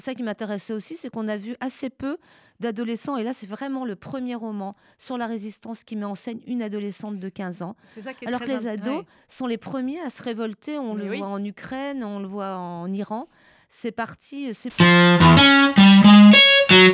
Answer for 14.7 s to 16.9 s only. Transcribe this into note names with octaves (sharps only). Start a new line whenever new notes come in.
F3
E2
C#4
G3
G#3
C#5
F#3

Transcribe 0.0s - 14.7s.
ça qui m'intéressait aussi, c'est qu'on a vu assez peu d'adolescents. Et là, c'est vraiment le premier roman sur la résistance qui met en scène une adolescente de 15 ans. Alors que les ados sont les premiers à se révolter. On le voit en Ukraine, on le voit en Iran ces